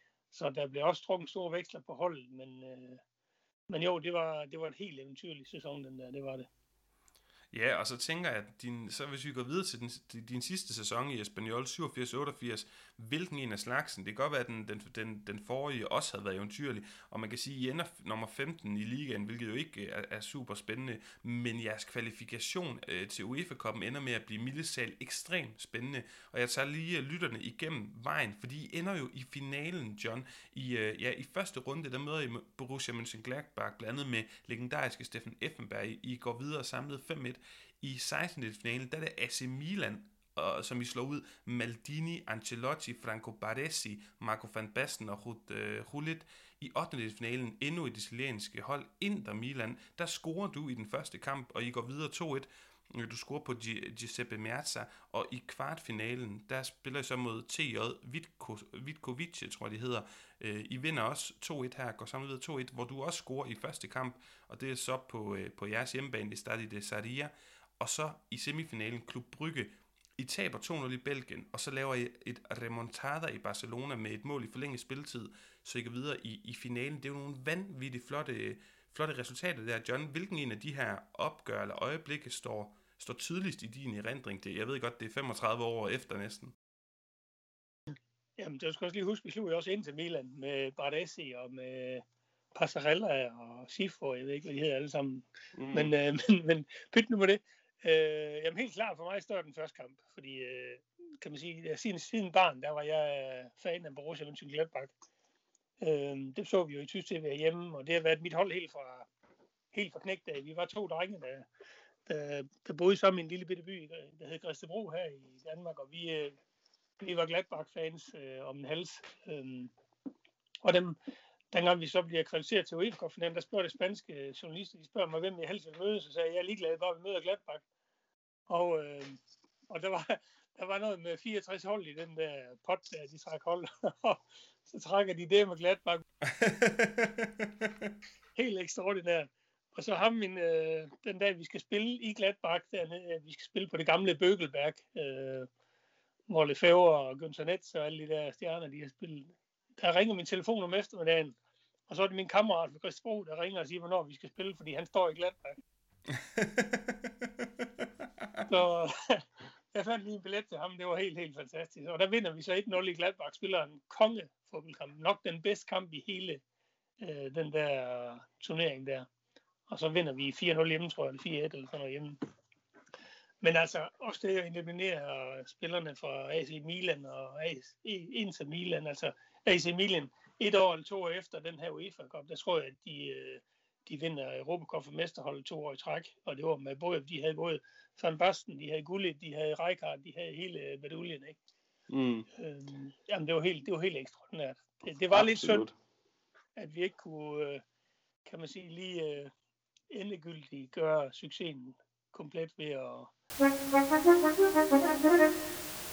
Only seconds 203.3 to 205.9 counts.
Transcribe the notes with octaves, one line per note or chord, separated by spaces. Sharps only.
C#4
C#4
D#4
F4
D#4
G4
D#4
C#4
F4
D#4
D#4
F4
D#4